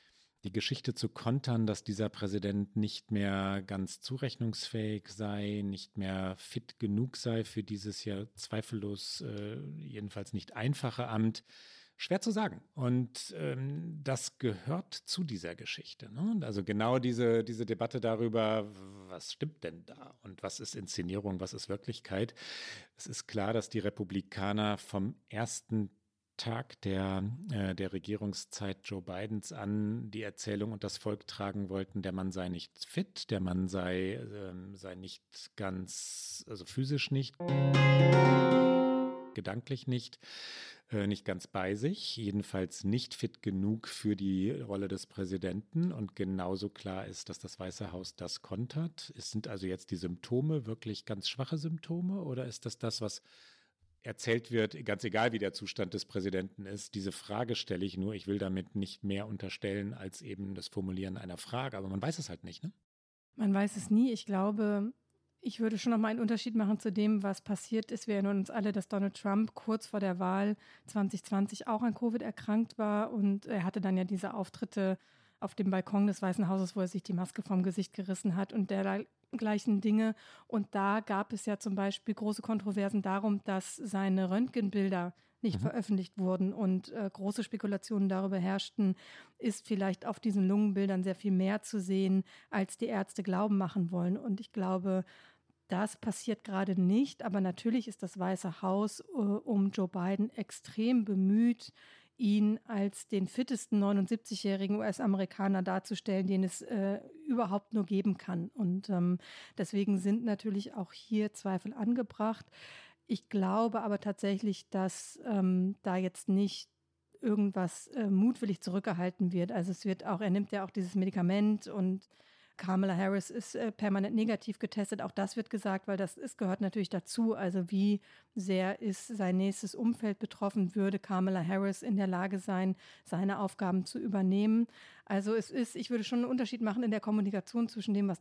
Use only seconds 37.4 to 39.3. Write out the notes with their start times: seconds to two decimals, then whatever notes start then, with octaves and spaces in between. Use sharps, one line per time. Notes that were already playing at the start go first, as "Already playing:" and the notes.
Already playing: F3
37.48 C#3
37.74 C#3 G#4 C5
37.99 F3
38.12 F#4 A#4
38.25 C4
38.51 C4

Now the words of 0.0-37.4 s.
die Geschichte zu kontern, dass dieser Präsident nicht mehr ganz zurechnungsfähig sei, nicht mehr fit genug sei für dieses ja zweifellos äh, jedenfalls nicht einfache Amt. Schwer zu sagen. Und ähm, das gehört zu dieser Geschichte. Ne? Also genau diese, diese Debatte darüber, was stimmt denn da und was ist Inszenierung, was ist Wirklichkeit. Es ist klar, dass die Republikaner vom ersten Tag der, äh, der Regierungszeit Joe Bidens an die Erzählung und das Volk tragen wollten, der Mann sei nicht fit, der Mann sei, äh, sei nicht ganz, also physisch nicht,